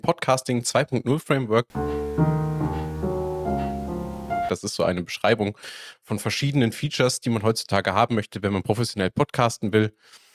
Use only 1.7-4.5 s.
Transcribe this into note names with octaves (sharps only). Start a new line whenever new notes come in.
D2
D#3
D#2
F#3
C#2 F5
F3
F5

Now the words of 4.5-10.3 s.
Das ist so eine Beschreibung von verschiedenen Features, die man heutzutage haben möchte, wenn man professionell podcasten will.